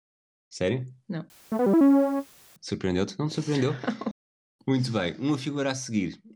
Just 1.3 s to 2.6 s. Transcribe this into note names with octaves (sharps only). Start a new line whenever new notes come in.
A3
B3
G3
E4
C#4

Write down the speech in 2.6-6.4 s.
Surpreendeu-te? Não me surpreendeu? Muito bem, uma figura a seguir.